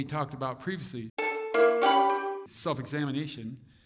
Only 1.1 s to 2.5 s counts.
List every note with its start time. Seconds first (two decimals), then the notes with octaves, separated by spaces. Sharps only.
1.18 A4
1.54 A#3 E4
1.81 C#4 G4 F#5 B5
2.10 G4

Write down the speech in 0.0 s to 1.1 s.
talked about previously